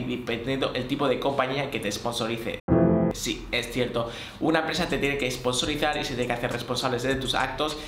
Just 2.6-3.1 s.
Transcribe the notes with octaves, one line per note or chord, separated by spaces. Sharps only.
F2 C3 E3 A3